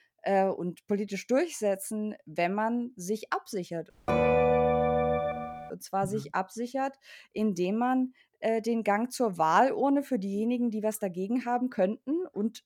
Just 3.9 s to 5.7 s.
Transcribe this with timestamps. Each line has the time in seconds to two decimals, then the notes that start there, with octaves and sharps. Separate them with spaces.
4.08 D#2 B4 D5 F#5